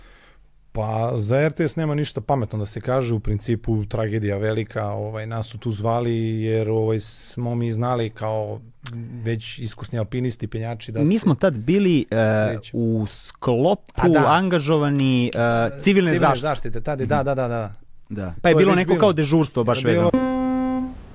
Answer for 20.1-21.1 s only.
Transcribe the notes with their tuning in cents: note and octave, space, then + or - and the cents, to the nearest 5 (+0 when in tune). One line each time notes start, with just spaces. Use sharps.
C4 -20